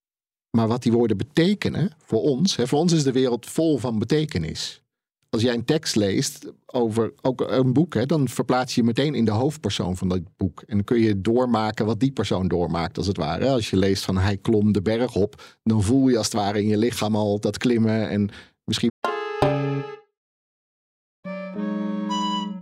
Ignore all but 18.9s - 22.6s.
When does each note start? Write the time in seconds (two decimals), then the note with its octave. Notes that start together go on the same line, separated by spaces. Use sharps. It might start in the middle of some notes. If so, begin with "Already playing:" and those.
19.04 F4 G#4 A4
19.42 C#3 G3
21.25 F#3 D5
21.56 G#3 D#4 C#5
22.09 B5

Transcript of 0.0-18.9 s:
Maar wat die woorden betekenen voor ons, hè, voor ons is de wereld vol van betekenis. Als jij een tekst leest over ook een boek, hè, dan verplaats je je meteen in de hoofdpersoon van dat boek. En dan kun je doormaken wat die persoon doormaakt, als het ware. Als je leest van hij klom de berg op, dan voel je als het ware in je lichaam al dat klimmen en misschien